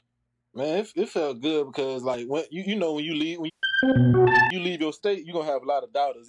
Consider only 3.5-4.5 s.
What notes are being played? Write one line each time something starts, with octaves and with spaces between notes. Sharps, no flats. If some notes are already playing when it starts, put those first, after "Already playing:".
G6
C4
B2
F#4
A5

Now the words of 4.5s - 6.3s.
you leave your state, you're gonna have a lot of doubters.